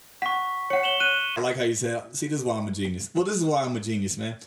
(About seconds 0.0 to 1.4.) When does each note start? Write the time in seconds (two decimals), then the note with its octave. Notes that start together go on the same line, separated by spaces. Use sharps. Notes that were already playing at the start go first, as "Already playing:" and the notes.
0.22 F#5 C#6 B6
0.70 C#5 F#5 C#7
0.83 E7 F#7 G7
1.00 F#6 D#7